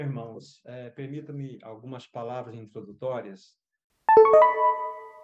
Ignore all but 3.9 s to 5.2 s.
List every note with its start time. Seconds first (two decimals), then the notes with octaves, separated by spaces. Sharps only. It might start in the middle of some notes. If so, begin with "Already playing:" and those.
4.09 A5
4.17 A4
4.25 C#6
4.33 D#5
4.42 B5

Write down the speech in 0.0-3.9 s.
irmãos. É, Permita-me algumas palavras introdutórias.